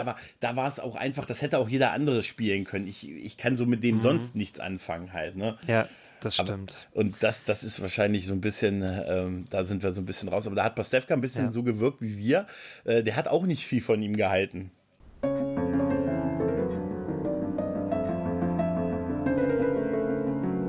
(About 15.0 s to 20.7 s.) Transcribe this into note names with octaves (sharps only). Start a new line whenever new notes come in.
C#3 C#5
C#3
F2
C#3
C#5
F2 C5
E3
C#3
F2 A4
A#4
F#3 B4
G2
F#3
D#3
D#3 D5
G2
G2 D#5
G2
F2 E5
F3
F2
F3
F3 E5
F2
F2
D3
C#3 C5
B4
C#3
A#4
C#3 B4
A3
A3
C#3
C#3
F#3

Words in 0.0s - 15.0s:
aber da war es auch einfach, das hätte auch jeder andere spielen können. Ich, ich kann so Mhm. mit dem sonst nichts anfangen halt, ne? Ja, das stimmt. Und das, das ist wahrscheinlich so ein bisschen, ähm, da sind wir so ein bisschen raus. Aber da hat Pastewka ein bisschen Ja. so gewirkt wie wir. Äh, der hat auch nicht viel von ihm gehalten.